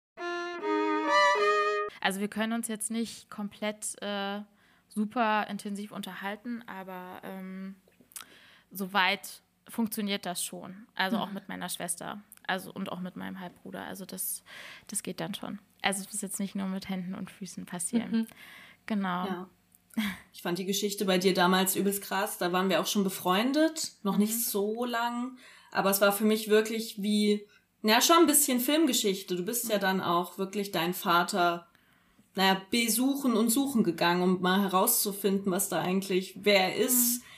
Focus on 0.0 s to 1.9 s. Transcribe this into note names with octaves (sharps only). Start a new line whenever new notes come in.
F4
D#4 G#4
D5 B5
G#4 D#5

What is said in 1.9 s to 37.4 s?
Also wir können uns jetzt nicht komplett äh, super intensiv unterhalten, aber ähm, soweit funktioniert das schon. Also mhm. auch mit meiner Schwester. Also und auch mit meinem Halbbruder. Also das, das geht dann schon. Also es muss jetzt nicht nur mit Händen und Füßen passieren. Mhm. Genau. Ja. Ich fand die Geschichte bei dir damals übelst krass. Da waren wir auch schon befreundet, noch mhm. nicht so lang. Aber es war für mich wirklich wie, naja, schon ein bisschen Filmgeschichte. Du bist ja dann auch wirklich dein Vater, naja, besuchen und suchen gegangen, um mal herauszufinden, was da eigentlich, wer er ist, mhm.